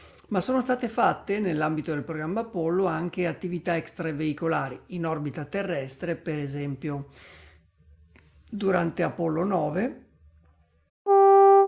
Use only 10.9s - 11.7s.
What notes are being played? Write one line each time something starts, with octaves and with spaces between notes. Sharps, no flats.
G4